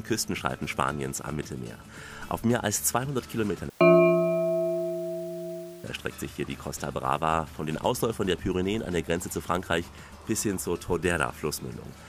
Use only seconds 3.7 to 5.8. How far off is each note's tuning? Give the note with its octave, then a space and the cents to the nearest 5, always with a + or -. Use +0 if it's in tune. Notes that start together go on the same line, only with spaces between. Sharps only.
F3 -30 F4 +5 E5 -15